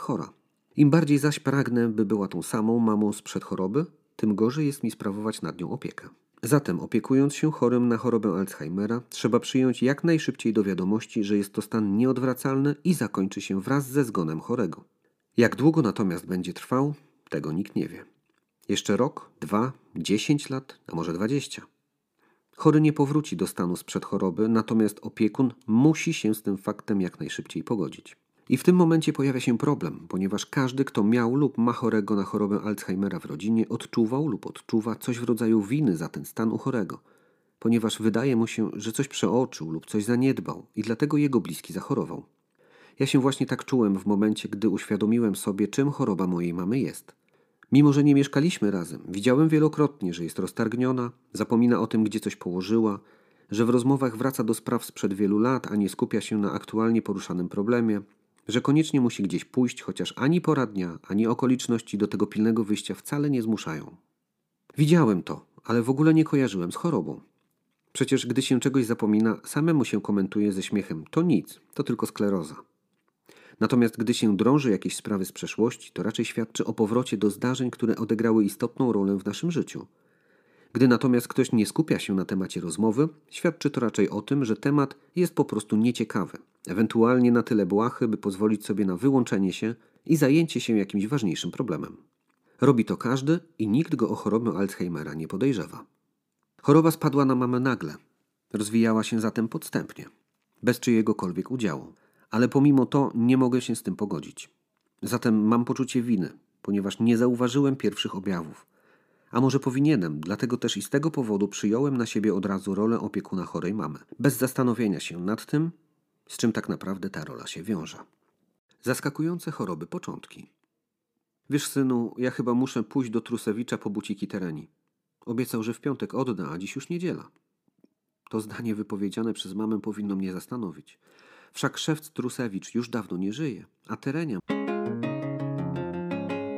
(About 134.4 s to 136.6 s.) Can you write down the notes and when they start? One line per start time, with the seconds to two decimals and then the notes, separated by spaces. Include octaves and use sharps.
134.50 G#3 C#4
134.68 G#3 F4
134.86 A#2
135.03 C#3 D#4
135.22 C#3
135.40 C#3
135.58 F2
135.76 F3
135.93 F3
136.11 G#2 C#4
136.29 G#3 C#4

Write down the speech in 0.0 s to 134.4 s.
chora. Im bardziej zaś pragnę, by była tą samą mamą sprzed choroby, tym gorzej jest mi sprawować nad nią opiekę. Zatem, opiekując się chorym na chorobę Alzheimera, trzeba przyjąć jak najszybciej do wiadomości, że jest to stan nieodwracalny i zakończy się wraz ze zgonem chorego. Jak długo natomiast będzie trwał, tego nikt nie wie. Jeszcze rok, dwa, dziesięć lat, a może dwadzieścia. Chory nie powróci do stanu sprzed choroby, natomiast opiekun musi się z tym faktem jak najszybciej pogodzić. I w tym momencie pojawia się problem, ponieważ każdy, kto miał lub ma chorego na chorobę Alzheimera w rodzinie, odczuwał lub odczuwa coś w rodzaju winy za ten stan u chorego, ponieważ wydaje mu się, że coś przeoczył lub coś zaniedbał i dlatego jego bliski zachorował. Ja się właśnie tak czułem w momencie, gdy uświadomiłem sobie, czym choroba mojej mamy jest. Mimo, że nie mieszkaliśmy razem, widziałem wielokrotnie, że jest roztargniona, zapomina o tym, gdzie coś położyła, że w rozmowach wraca do spraw sprzed wielu lat, a nie skupia się na aktualnie poruszanym problemie, że koniecznie musi gdzieś pójść, chociaż ani pora dnia, ani okoliczności do tego pilnego wyjścia wcale nie zmuszają. Widziałem to, ale w ogóle nie kojarzyłem z chorobą. Przecież gdy się czegoś zapomina, samemu się komentuje ze śmiechem: to nic, to tylko skleroza. Natomiast gdy się drąży jakieś sprawy z przeszłości, to raczej świadczy o powrocie do zdarzeń, które odegrały istotną rolę w naszym życiu. Gdy natomiast ktoś nie skupia się na temacie rozmowy, świadczy to raczej o tym, że temat jest po prostu nieciekawy, ewentualnie na tyle błahy, by pozwolić sobie na wyłączenie się i zajęcie się jakimś ważniejszym problemem. Robi to każdy i nikt go o chorobę Alzheimera nie podejrzewa. Choroba spadła na mamę nagle. Rozwijała się zatem podstępnie, bez czyjegokolwiek udziału. Ale pomimo to nie mogę się z tym pogodzić. Zatem mam poczucie winy, ponieważ nie zauważyłem pierwszych objawów. A może powinienem, dlatego też i z tego powodu przyjąłem na siebie od razu rolę opiekuna chorej mamy, bez zastanowienia się nad tym, z czym tak naprawdę ta rola się wiąże. Zaskakujące choroby początki. Wiesz, synu, ja chyba muszę pójść do Trusewicza po buciki tereni. Obiecał, że w piątek odda, a dziś już niedziela. To zdanie wypowiedziane przez mamę powinno mnie zastanowić. Wszak szewc Trusewicz już dawno nie żyje, a Terenia